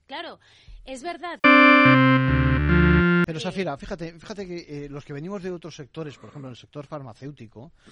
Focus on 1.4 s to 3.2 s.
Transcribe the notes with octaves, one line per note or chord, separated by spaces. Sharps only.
C4 D4 D5
C3
D2
F3